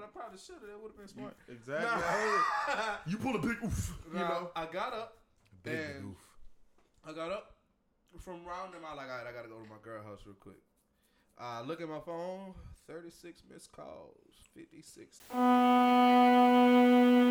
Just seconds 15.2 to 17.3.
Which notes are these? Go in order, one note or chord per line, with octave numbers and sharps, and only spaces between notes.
B3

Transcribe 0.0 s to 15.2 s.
I probably should have. That would have been smart. Exactly. Nah. I heard it. You pull a big oof. You know. I got up. Big and goof. I got up from around them. I like, all right, I gotta go to my girl house real quick. I look at my phone. Thirty-six missed calls, fifty-six